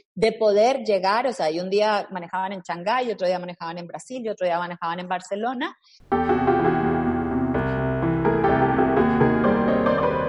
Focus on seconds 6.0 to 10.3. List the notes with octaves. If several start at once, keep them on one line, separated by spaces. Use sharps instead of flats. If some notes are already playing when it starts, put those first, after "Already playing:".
E2 G4 A4
F#4 G#4
C3
F4 G4
E3
F#4 G#4
E2
E2
C3
C2
C3
E3
A3 G#4 A#4
C2 G4 A4
G4 A4
C3
F#4 G#4
D#2 F#4 G#4
D#3 G#4 A#4
G3 C5 D5
C4 C#5 D#5
C5 D5
D#2
D5
B4 C#5